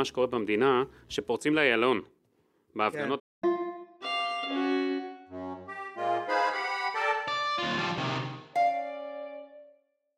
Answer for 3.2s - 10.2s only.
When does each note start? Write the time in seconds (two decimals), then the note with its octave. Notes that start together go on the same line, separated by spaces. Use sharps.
3.43 F4
4.01 G4 F5
4.48 C#4 F#4
5.29 F#2
5.68 G4
5.97 A#2 G#3 A#3 F4
6.28 D#4 G#4 B4 C5 F5 B5
6.53 G4 F#5 B5
6.95 A4 A#4 D5 G5 A5
7.28 D5
7.58 D#2 F4
7.77 F3 G3
7.98 C3 D#3
8.56 C#4 C#5 D5 F5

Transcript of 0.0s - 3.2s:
שקורה במדינה, שפורצים לאיילון, בהפגנות